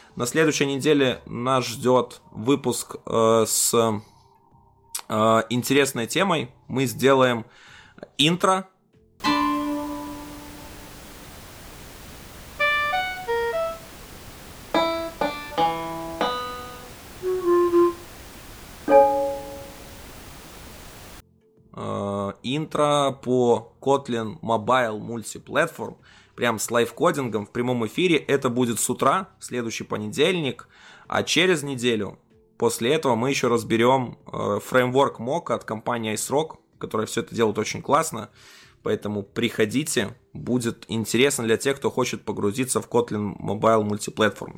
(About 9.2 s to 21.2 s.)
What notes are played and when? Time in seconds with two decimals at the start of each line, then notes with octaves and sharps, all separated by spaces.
9.24 D4 A5 B5 C6
12.60 D5
12.92 F#5
13.27 A#4
13.52 E5
14.74 E4
15.21 D4
15.58 E3
16.21 B3
17.23 F#4
17.43 F4
17.71 F4
18.88 D4 A4 C#5 G#5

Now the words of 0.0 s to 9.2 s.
на следующей неделе нас ждет выпуск э, с э, интересной темой. Мы сделаем интро,